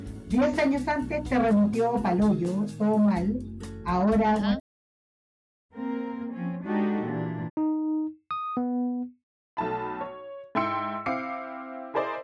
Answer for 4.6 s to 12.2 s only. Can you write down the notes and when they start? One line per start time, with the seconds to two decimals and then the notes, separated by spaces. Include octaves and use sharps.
5.74 A#3 C4 A#4
6.33 F3 C4 C#4
6.64 G#3 D4 D#4 F#4 G4 A4
7.03 A#2 E3 D4
7.57 D#4
8.31 D#6
8.57 B3
9.57 B1 A3 A5 B5
10.01 C#5
10.55 G#2 E4 G5 C6 E6 C#7
11.06 C4 E4 F5 D6 C7 C#7
11.94 E4 G#4 A#4 C5 D5 D#5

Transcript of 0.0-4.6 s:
10 años antes te remotió paloyo, todo mal. Ahora, Ajá.